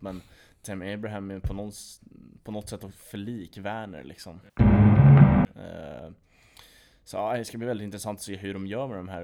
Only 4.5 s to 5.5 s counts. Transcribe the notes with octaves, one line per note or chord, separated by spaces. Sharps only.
A#1 G2 A#2 G#3
D2 G#2 G#3
D2 C#3
D#1 D3 G3 B3